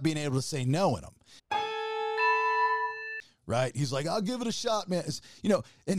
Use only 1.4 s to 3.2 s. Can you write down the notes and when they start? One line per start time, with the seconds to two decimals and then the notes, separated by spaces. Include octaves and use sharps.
1.51 A4 G#5
2.18 B5 A6 E7